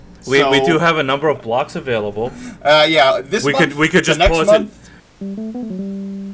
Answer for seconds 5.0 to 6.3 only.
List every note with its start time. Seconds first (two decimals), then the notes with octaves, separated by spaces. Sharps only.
5.21 G3
5.38 A3
5.55 B3
5.63 A3
5.70 F#3
5.79 G3